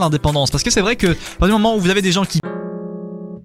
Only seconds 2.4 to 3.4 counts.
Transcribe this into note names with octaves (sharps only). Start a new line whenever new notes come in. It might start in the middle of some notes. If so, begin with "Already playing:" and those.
F3 F#3 G#3 G#4 C#5 D5